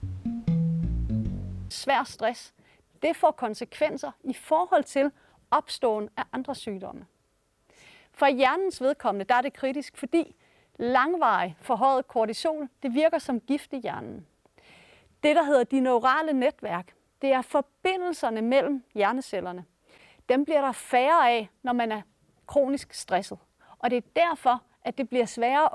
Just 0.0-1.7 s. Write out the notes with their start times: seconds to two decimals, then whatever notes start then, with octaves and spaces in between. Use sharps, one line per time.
0.02 F#2
0.25 A#3
0.47 E3
0.83 A#1
1.09 A2
1.25 F#1